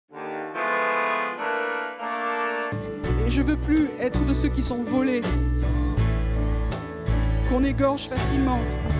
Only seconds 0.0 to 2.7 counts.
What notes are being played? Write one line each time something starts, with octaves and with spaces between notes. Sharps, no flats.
D#2 D3
E3 F3 G#3 A3 B3
E3 A3 A#3 D4 A#4 B4
A3 A#3 D4